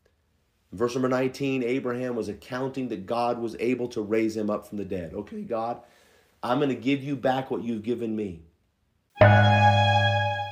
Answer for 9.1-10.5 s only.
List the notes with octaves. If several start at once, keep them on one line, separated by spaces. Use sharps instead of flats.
G#2 D5 F5 F#5 G#5